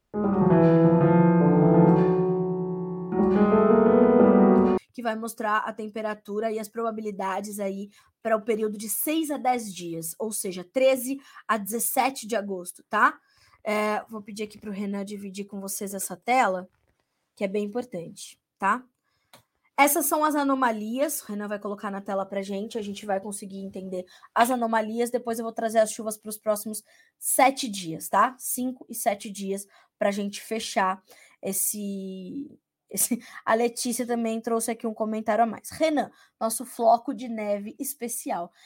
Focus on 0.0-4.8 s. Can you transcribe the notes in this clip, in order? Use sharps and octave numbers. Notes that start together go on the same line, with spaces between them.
G#3
G3
F#3
F3
E3
F3
E3
F3
D3
D#3
E3
F3
F#3
F#3
G3
G#3
A3
A#3
B3
B3
G3
F#3
F#3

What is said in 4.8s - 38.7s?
que vai mostrar a temperatura e as probabilidades aí para o período de 6 a 10 dias, ou seja, 13 a 17 de agosto, tá? É, vou pedir aqui para o Renan dividir com vocês essa tela que é bem importante. tá? Essas são as anomalias. O Renan vai colocar na tela para gente. A gente vai conseguir entender as anomalias. Depois eu vou trazer as chuvas para os próximos sete dias, tá? Cinco e sete dias para a gente fechar esse, esse. A Letícia também trouxe aqui um comentário a mais. Renan, nosso floco de neve especial.